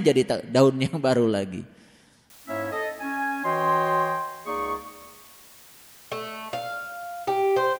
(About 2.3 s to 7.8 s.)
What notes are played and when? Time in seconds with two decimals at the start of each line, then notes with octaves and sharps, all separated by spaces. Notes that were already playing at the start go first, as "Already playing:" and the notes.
2.48 G#2 A#3 C#4 E4 C#5 E5
2.72 A4 D#5
3.01 C#4 G#5
3.45 E3 F#4 C#5 D#5 G5 C6
4.46 C#2 A#3 D#4 G#4 D5 C#6
6.12 A3
6.53 F5
7.27 G4
7.56 C5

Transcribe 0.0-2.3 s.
jadi daun yang baru lagi